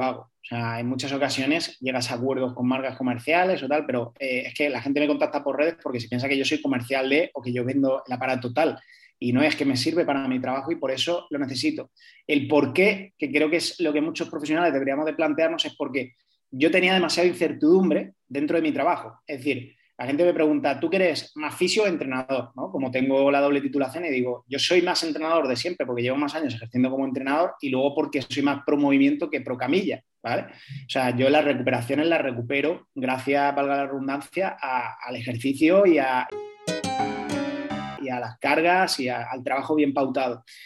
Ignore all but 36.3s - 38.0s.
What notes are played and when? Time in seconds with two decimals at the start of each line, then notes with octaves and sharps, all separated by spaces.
36.32 G#4
36.67 D#4 B4 D#5
36.84 C4 G5
36.99 D2 G#3 F#5
37.29 B1 C#4 D4 D5
37.70 C#2